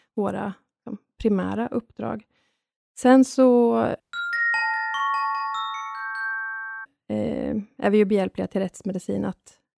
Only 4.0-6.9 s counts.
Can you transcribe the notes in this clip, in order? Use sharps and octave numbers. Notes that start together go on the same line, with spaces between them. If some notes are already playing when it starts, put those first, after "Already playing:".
F6
A#6
A5
A6
C#6
A5
A5
E6
C#7
G6
G6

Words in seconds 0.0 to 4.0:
våra liksom, primära uppdrag. Sen så